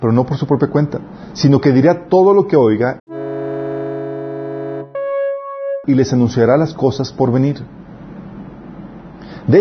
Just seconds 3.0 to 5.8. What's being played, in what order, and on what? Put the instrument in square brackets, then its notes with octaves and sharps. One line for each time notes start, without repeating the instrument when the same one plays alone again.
[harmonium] C#3 E4
[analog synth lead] C#5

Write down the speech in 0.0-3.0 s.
pero no por su propia cuenta, sino que dirá todo lo que oiga